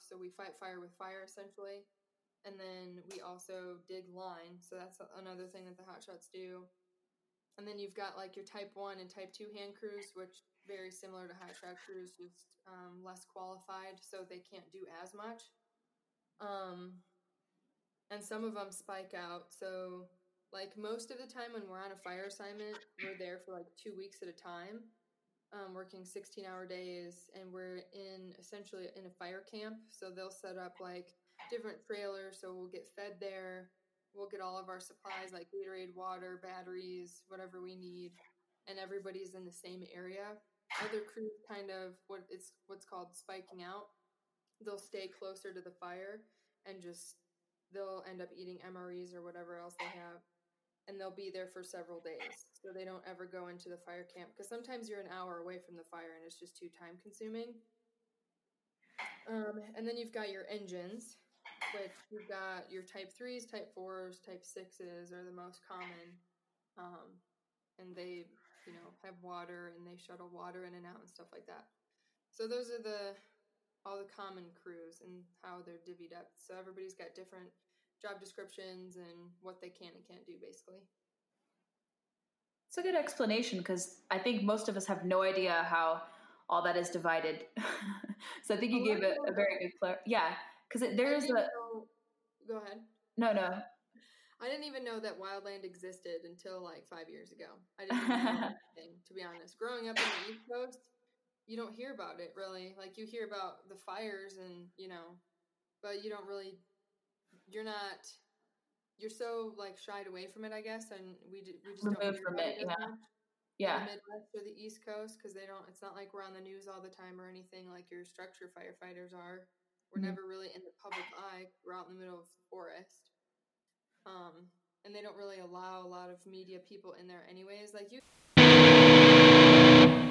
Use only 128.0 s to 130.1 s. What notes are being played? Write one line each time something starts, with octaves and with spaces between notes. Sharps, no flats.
D#3 B3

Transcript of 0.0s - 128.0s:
So we fight fire with fire essentially. And then we also dig line. So that's another thing that the hotshots do. And then you've got like your type one and type two hand crews, which very similar to high hotshot crews, just um, less qualified, so they can't do as much. Um, and some of them spike out. So like most of the time when we're on a fire assignment, we're there for like two weeks at a time. um, working 16 hour days, and we're in essentially in a fire camp. So they'll set up like different trailers, so we'll get fed there. We'll get all of our supplies like Gatorade, water, batteries, whatever we need, and everybody's in the same area. Other crews kind of what it's what's called spiking out. They'll stay closer to the fire and just they'll end up eating MREs or whatever else they have and they'll be there for several days. So they don't ever go into the fire camp because sometimes you're an hour away from the fire and it's just too time consuming. Um, and then you've got your engines, which you've got your type threes, type fours, type sixes are the most common. Um, and they, you know, have water and they shuttle water in and out and stuff like that. So those are the all the common crews and how they're divvied up. So everybody's got different job descriptions and what they can and can't do basically it's a good explanation because i think most of us have no idea how all that is divided so i think you oh, a gave it a very good clar- yeah because there's a know, go ahead no no I didn't even know that wildland existed until like five years ago. I didn't know anything, to be honest. Growing up in the East Coast, you don't hear about it really. Like you hear about the fires and you know, but you don't really you're not you're so like shied away from it, I guess, and we we just Removed don't from it. it yeah, yeah. The Midwest or the East Coast because they don't. It's not like we're on the news all the time or anything like your structure firefighters are. We're mm-hmm. never really in the public eye. We're out in the middle of the forest. Um, and they don't really allow a lot of media people in there anyways like you